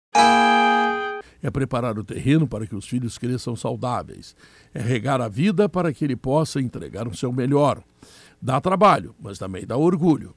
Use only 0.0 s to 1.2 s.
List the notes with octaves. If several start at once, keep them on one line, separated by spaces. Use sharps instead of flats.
A#3 E4 G#4 G5 G#5